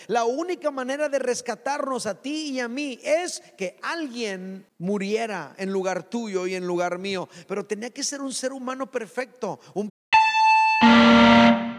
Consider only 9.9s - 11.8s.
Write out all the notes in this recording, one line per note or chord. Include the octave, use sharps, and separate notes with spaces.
A5
G3 A#3